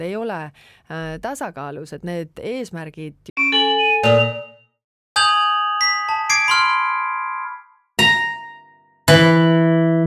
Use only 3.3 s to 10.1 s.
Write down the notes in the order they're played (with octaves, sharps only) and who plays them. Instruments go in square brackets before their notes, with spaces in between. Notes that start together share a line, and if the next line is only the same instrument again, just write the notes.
[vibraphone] C#4 [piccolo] D7
[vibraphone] A4 G#5 [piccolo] F#7
[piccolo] D#7
[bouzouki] A#2 D#5 [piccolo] F7
[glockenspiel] G#5 D#6 G6 G#6 F7 F#7
B6
A5
D6 G#6 C7 D7
B5 C6 F6
[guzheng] A#5
E3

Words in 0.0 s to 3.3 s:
ei ole äh, tasakaalus, et need eesmärgid